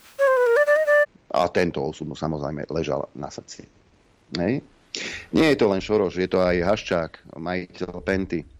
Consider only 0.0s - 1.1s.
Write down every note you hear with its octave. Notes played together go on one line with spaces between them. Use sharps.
C#5
C5
B4
A#4
D5
D5
D#5
D5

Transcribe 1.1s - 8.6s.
A tento osud mu samozrejme ležal na srdci. Hej? Nie je to len Šoroš, je to aj Haščák, majiteľ Penty,